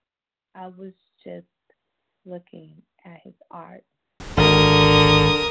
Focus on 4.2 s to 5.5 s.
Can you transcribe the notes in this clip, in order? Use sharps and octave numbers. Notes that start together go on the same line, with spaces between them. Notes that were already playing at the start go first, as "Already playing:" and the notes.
G#1 D3 A#4 D#6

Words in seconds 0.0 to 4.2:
I was just looking at his art.